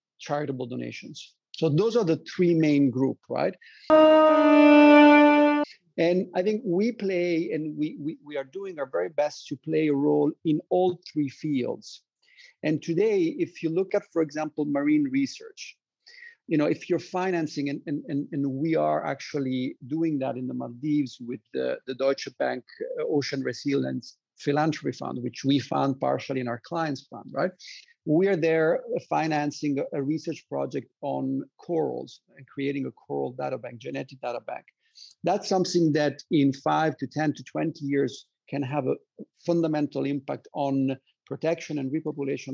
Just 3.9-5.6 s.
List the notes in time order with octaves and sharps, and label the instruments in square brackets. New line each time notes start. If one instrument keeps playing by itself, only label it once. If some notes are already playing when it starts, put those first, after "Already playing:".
Already playing: [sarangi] D#4
D4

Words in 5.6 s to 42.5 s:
And I think we play and we, we, we are doing our very best to play a role in all three fields. And today, if you look at, for example, marine research, you know, if you're financing, and, and, and, we are actually doing that in the Maldives with the, the Deutsche Bank uh, Ocean Resilience Philanthropy Fund, which we fund partially in our clients' fund, right? We are there financing a, a research project on corals and creating a coral data bank, genetic data bank. That's something that in five to 10 to 20 years can have a fundamental impact on protection and repopulation